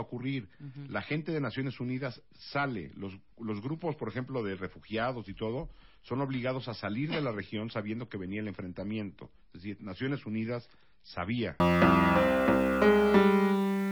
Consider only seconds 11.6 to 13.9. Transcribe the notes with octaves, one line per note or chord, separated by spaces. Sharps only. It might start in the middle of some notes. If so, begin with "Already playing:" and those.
Already playing: F2
C2
C4
C2
G#3
G3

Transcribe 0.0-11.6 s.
a ocurrir. La gente de Naciones Unidas sale, los, los grupos, por ejemplo, de refugiados y todo, son obligados a salir de la región sabiendo que venía el enfrentamiento. Es decir, Naciones Unidas sabía